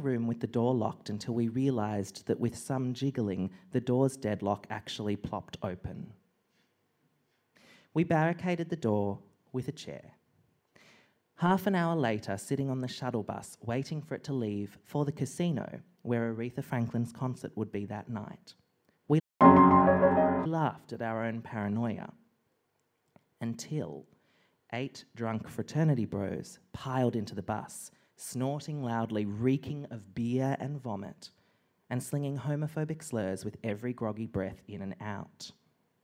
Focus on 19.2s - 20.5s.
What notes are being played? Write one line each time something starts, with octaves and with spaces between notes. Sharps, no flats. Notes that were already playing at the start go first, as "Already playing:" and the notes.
F#1 F2 C#3 F#3 C6
C6
C6
C#5
C#5
D#5